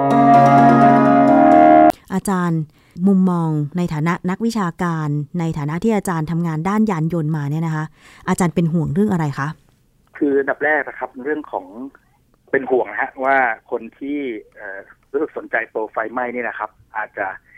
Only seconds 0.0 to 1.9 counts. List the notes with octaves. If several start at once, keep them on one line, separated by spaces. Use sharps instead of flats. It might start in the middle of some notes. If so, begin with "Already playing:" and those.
Already playing: C#3 G#4 A#4 D#5
A#3
C#3 F4
G#4
A#3 G#4
F4
G#3 F4
G#4
F4
G#3
D#3
D#3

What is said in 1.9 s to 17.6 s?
อาจารย์มุมมองในฐานะนักวิชาการในฐานะที่อาจารย์ทำงานด้านยานยนต์มาเนี่ยนะคะอาจารย์เป็นห่วงเรื่องอะไรคะคืออันดับแรกนะครับเรื่องของเป็นห่วงนะฮะว่าคนที่เอ่อรู้สึกสนใจโปรไฟล์ไหม้นี่นะครับ อาจจะ